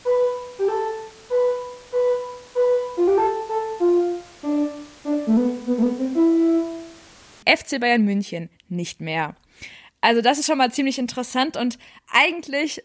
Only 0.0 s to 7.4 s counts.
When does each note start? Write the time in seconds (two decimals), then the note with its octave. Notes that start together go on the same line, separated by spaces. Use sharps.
0.05 B4
0.59 G4
0.68 A4
1.30 B4
1.92 B4
2.55 B4
2.97 F4
3.08 G4
3.18 A4
3.49 A4
3.80 F4
4.43 D4
5.05 D4
5.27 A3
5.37 B3
5.67 B3
5.78 A3
5.82 B3
5.99 C4
6.15 E4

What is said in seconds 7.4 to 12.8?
FC Bayern München, nicht mehr. Also das ist schon mal ziemlich interessant und eigentlich